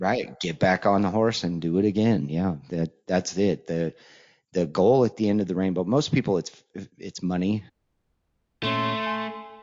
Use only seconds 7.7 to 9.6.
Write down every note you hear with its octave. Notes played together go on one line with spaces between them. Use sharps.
A#2 A3 C#4 C#5 C6
G#5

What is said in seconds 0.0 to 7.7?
Right. Get back on the horse and do it again. Yeah, that that's it. The the goal at the end of the rainbow. Most people, it's it's money.